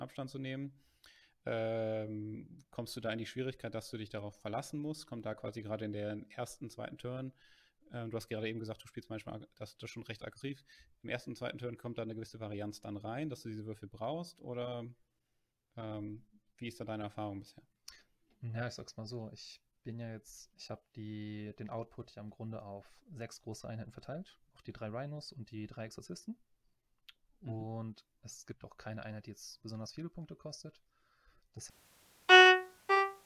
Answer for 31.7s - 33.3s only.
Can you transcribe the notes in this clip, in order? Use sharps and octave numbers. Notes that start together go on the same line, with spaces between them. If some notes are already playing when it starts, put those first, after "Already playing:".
F#4
G4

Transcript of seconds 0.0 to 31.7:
Abstand zu nehmen ähm, kommst du da in die Schwierigkeit, dass du dich darauf verlassen musst? Kommt da quasi gerade in der ersten, zweiten Turn, ähm, du hast gerade eben gesagt, du spielst manchmal das, das schon recht aggressiv. Im ersten und zweiten Turn kommt da eine gewisse Varianz dann rein, dass du diese Würfel brauchst? Oder ähm, wie ist da deine Erfahrung bisher? Ja, ich sag's mal so, ich bin ja jetzt, ich habe den Output ja im Grunde auf sechs große Einheiten verteilt, auf die drei Rhinos und die drei Exorzisten. Mhm. Und es gibt auch keine Einheit, die jetzt besonders viele Punkte kostet. Das